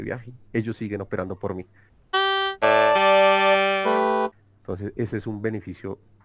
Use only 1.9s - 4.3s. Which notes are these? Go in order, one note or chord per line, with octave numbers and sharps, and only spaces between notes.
G4
A2 D5 A5
G3
A3 G4 B4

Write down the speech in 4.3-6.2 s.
Entonces ese es un beneficio